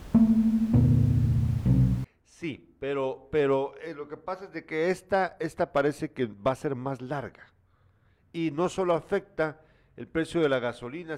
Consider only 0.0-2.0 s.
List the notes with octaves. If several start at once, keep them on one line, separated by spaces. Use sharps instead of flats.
A3 A#3
F1 D2 A#2 B3
B1 C3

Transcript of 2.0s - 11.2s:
Sí, pero, pero eh, lo que pasa es de que esta, esta parece que va a ser más larga. Y no solo afecta el precio de la gasolina,